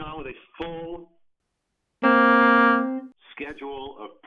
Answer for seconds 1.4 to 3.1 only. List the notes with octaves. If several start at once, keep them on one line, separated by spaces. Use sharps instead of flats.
A#3 C4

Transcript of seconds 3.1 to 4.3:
schedule of